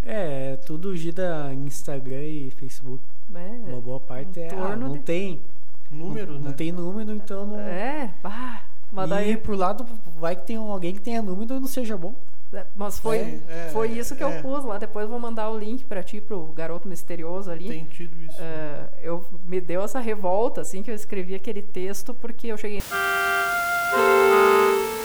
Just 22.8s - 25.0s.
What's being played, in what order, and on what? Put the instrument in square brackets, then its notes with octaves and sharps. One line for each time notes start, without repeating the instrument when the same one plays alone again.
[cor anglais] G4 [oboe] F5
[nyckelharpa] A#3 A4 [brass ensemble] G4 [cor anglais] C5
[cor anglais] G#3